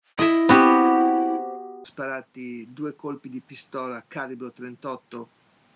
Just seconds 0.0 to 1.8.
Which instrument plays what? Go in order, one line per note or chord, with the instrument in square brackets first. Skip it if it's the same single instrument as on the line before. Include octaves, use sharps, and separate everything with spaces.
[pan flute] E4 [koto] D#5 E5
[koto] B3 F#4 G4 [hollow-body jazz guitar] C4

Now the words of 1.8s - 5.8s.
sparati due colpi di pistola calibro 38